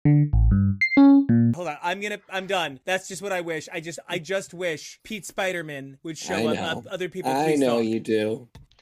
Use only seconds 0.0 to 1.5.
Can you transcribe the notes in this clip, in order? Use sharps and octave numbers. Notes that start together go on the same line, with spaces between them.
D3
A1
G2
C7
C#4
A#2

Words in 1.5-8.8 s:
Hold on. I'm gonna I'm done. That's just what I wish. I just I just wish Pete Spiderman would show I up. Other people I please know talk. you do.